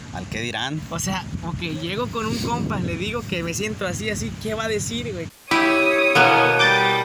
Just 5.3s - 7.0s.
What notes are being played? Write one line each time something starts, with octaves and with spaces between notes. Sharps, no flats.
E4 G4 C#5 D#6
B2 A#3 B3
G3 D6 G6 A6